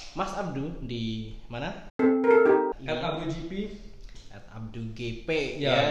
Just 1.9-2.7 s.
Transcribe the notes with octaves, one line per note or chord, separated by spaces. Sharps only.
C4 A4
A#4
A4
D#4 G4